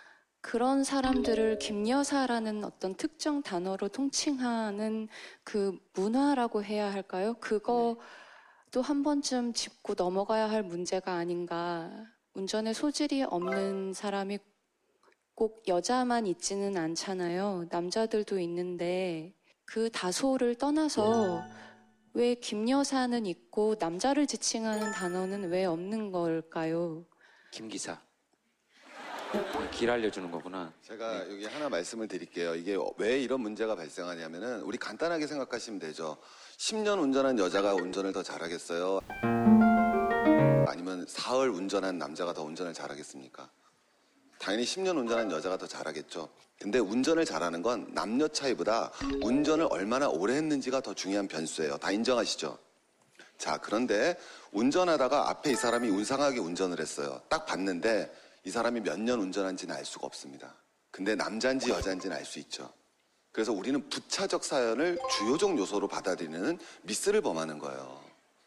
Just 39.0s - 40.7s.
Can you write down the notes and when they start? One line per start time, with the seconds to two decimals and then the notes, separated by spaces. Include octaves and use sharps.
39.10 G5
39.23 A#2
39.45 A3
39.61 F5
39.77 C5
39.93 G4
40.10 A#4
40.25 D#4
40.38 C#3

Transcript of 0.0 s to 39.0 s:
그런 사람들을 김여사라는 어떤 특정 단어로 통칭하는 그 문화라고 해야 할까요? 그거 또한 번쯤 짚고 넘어가야 할 문제가 아닌가. 운전에 소질이 없는 사람이 꼭 여자만 있지는 않잖아요. 남자들도 있는데 그 다소를 떠나서 왜 김여사는 있고 남자를 지칭하는 단어는 왜 없는 걸까요? 김 기사. 길 알려주는 거구나. 제가 여기 하나 말씀을 드릴게요. 이게 왜 이런 문제가 발생하냐면은 우리 간단하게 생각하시면 되죠. 10년 운전한 여자가 운전을 더 잘하겠어요?